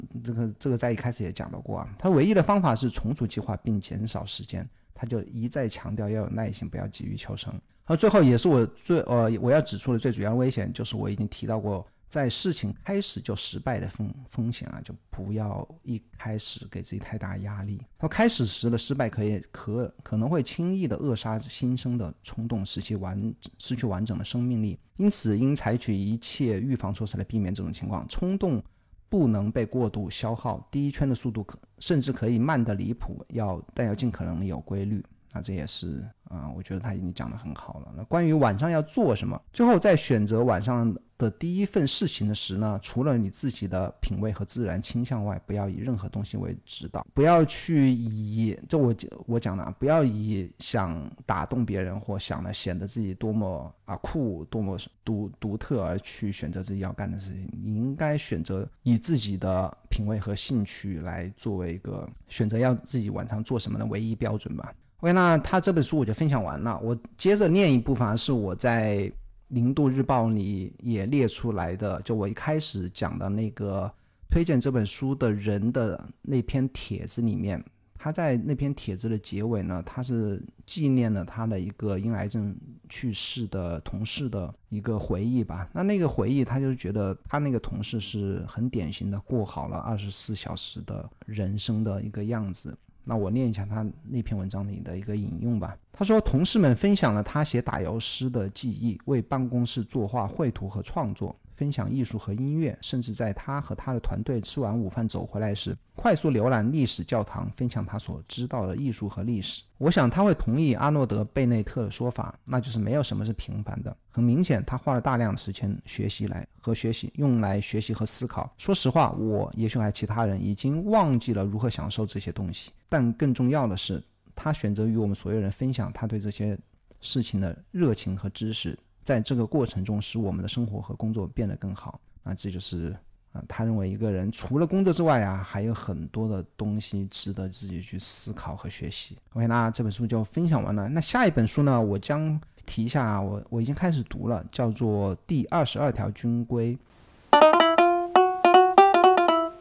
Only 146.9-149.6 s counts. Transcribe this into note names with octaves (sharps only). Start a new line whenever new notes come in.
D4
D#4
F4
E4
F4
F#4
F4
F#4
G4
F4
F#4
F4
E4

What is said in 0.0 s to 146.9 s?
这个这个在一开始也讲到过啊，他唯一的方法是重组计划并减少时间，他就一再强调要有耐心，不要急于求成。而最后也是我最呃我要指出的最主要的危险，就是我已经提到过。在事情开始就失败的风风险啊，就不要一开始给自己太大压力。他开始时的失败可以可可能会轻易的扼杀新生的冲动，使其完失去完整的生命力。因此，应采取一切预防措施来避免这种情况。冲动不能被过度消耗，第一圈的速度可甚至可以慢得离谱，要但要尽可能的有规律。那这也是啊，我觉得他已经讲得很好了。那关于晚上要做什么，最后在选择晚上的第一份事情的时呢，除了你自己的品味和自然倾向外，不要以任何东西为指导，不要去以这我我讲的啊，不要以想打动别人或想的显得自己多么啊酷、多么独独特而去选择自己要干的事情。你应该选择以自己的品味和兴趣来作为一个选择要自己晚上做什么的唯一标准吧。OK，那他这本书我就分享完了。我接着念一部分，是我在《零度日报》里也列出来的，就我一开始讲的那个推荐这本书的人的那篇帖子里面，他在那篇帖子的结尾呢，他是纪念了他的一个因癌症去世的同事的一个回忆吧。那那个回忆，他就觉得他那个同事是很典型的过好了二十四小时的人生的一个样子。那我念一下他那篇文章里的一个引用吧。他说，同事们分享了他写打油诗的记忆，为办公室作画、绘图和创作。分享艺术和音乐，甚至在他和他的团队吃完午饭走回来时，快速浏览历史教堂，分享他所知道的艺术和历史。我想他会同意阿诺德·贝内特的说法，那就是没有什么是平凡的。很明显，他花了大量的时间学习来和学习，用来学习和思考。说实话，我也许还其他人已经忘记了如何享受这些东西。但更重要的是，他选择与我们所有人分享他对这些事情的热情和知识。在这个过程中，使我们的生活和工作变得更好。那这就是啊，他认为一个人除了工作之外啊，还有很多的东西值得自己去思考和学习。OK，那这本书就分享完了。那下一本书呢，我将提一下，我我已经开始读了，叫做《第二十二条军规》。